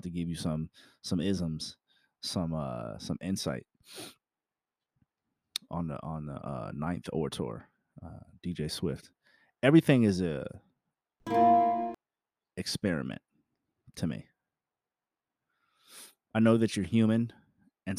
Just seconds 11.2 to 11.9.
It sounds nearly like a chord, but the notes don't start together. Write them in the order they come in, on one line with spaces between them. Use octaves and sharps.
E4 A#3 F4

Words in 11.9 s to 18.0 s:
experiment to me. I know that you're human, and